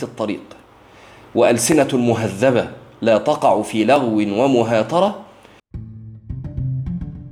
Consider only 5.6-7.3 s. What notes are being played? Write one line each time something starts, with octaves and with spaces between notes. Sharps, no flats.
A2
C3
D3
C3
F3
D3
D3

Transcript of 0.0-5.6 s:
الطريق. وألسنة مهذبة لا تقع في لغو ومهاترة